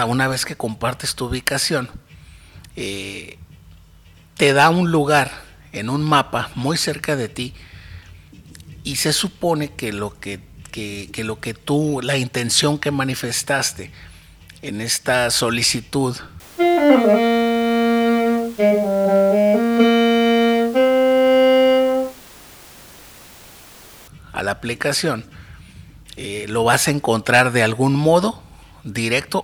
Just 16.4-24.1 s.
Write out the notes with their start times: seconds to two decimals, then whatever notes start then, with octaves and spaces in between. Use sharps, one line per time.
16.59 F4
16.77 D4
16.90 C4
16.96 A#3
17.05 G#3
17.13 A#3
18.59 G#3
18.72 G#3
18.83 G3
19.07 G3
19.30 G#3
19.54 A#3
19.79 A#3
20.75 C4